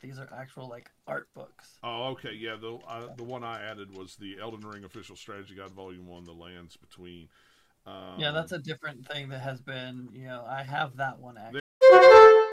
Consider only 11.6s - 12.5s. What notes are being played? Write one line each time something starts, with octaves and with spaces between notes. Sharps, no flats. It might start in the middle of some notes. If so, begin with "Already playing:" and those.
C5
F#4
C5
A4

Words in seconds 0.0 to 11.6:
these are actual like art books. Oh, okay, yeah. The uh, the one I added was the Elden Ring official strategy guide, volume one, the lands between. Um, yeah, that's a different thing that has been. You know, I have that one actually.